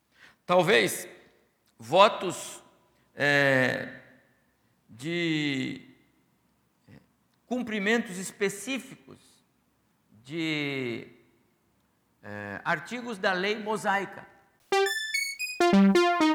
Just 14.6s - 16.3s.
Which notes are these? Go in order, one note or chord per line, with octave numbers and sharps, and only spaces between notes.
G4
A6
C#7
D#7
F4
G3
F4
D#4